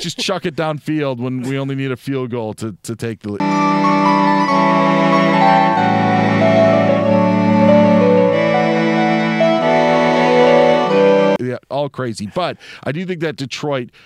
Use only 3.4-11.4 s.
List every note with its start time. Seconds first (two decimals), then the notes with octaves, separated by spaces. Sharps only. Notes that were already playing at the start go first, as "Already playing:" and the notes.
Already playing: E3 G3 D4
3.51 D6
3.84 C#6
4.05 B5
4.27 A5
4.40 B5
4.48 E3 G3 C#4 E4 C#6
5.13 C#6
5.33 A5
5.41 G5
5.47 A5
5.55 G5
5.76 A2 E3 G3 C#4 F#4 F#5
6.41 E5
6.56 E5
6.73 D5
6.89 C#5
7.05 A2 F#3 A3 D4 C#5
7.61 C#5
7.68 D5
7.85 C#5
8.01 B4
8.17 C#5
8.33 E3 A3 E4 D5
8.54 F#5
8.76 F#5
8.98 F#5
9.19 F#5
9.40 E5
9.61 E3 B3 F#4 A4 D5
9.93 C#5
10.16 C#5
10.26 B4
10.40 D5
10.47 C#5
10.69 D5
10.89 E3 G3 D4 G4 B4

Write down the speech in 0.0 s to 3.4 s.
Just chuck it downfield when we only need a field goal to to take the